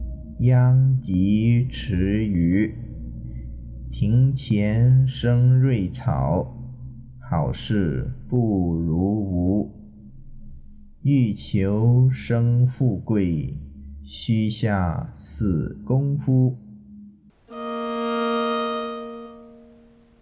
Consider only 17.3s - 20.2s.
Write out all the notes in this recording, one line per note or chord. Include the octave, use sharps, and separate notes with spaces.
A#3 D#5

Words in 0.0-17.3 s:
殃及池鱼。庭前生瑞草，好事不如无。欲求生富贵，须下死功夫。